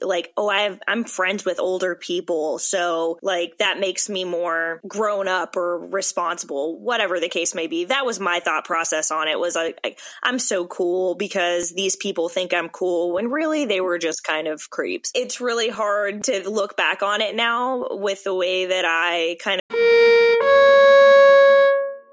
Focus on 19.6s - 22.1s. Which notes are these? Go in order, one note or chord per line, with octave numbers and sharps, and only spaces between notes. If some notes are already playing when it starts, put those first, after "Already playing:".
A#4
C#5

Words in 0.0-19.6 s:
like oh I have I'm friends with older people so like that makes me more grown up or responsible whatever the case may be. That was my thought process on it was like, like I'm so cool because these people think I'm cool when really they were just kind of creeps. It's really hard to look back on it now with the way that I kind